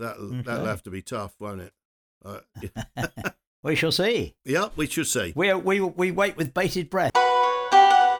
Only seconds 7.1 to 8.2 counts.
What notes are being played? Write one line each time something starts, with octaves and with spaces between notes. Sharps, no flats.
F#4 B4 B5
C#5
F#4 G4 G5
F#5
B4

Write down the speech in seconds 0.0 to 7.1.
that'll Okay. that'll have to be tough, won't it? Uh, we shall see. yeah, we should see. We we we wait with bated breath.